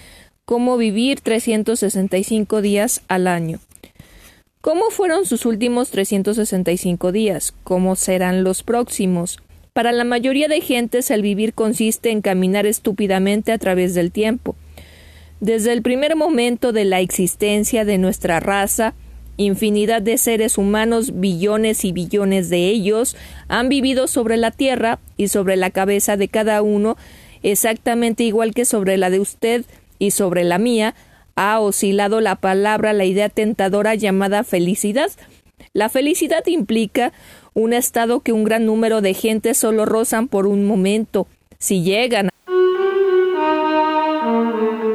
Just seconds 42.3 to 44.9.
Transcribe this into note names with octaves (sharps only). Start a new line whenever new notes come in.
F#4
G4
F#4
D#4
D#4
A#3
A3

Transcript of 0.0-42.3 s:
Cómo vivir 365 días al año. ¿Cómo fueron sus últimos 365 días? ¿Cómo serán los próximos? Para la mayoría de gentes el vivir consiste en caminar estúpidamente a través del tiempo. Desde el primer momento de la existencia de nuestra raza, infinidad de seres humanos, billones y billones de ellos, han vivido sobre la tierra y sobre la cabeza de cada uno, exactamente igual que sobre la de usted y sobre la mía, ha oscilado la palabra, la idea tentadora llamada felicidad. La felicidad implica un estado que un gran número de gente solo rozan por un momento, si llegan